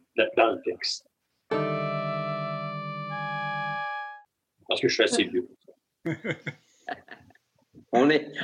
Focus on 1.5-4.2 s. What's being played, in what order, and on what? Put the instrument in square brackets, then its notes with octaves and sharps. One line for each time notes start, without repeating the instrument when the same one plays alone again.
[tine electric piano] D3 D#3 G3 [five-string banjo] D#4 A4 [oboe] D5 [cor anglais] E5
[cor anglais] G#5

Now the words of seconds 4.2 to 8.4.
Parce que je suis assez vieux. On est,